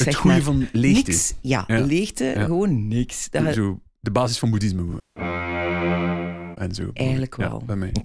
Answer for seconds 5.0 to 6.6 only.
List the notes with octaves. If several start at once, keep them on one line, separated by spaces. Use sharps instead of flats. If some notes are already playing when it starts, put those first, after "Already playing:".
F2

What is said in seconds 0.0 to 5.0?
het zeg goede maar. van leegte. Niks. Ja, Ja. leegte, Ja. gewoon niks. Dat Zo, de basis van boeddhisme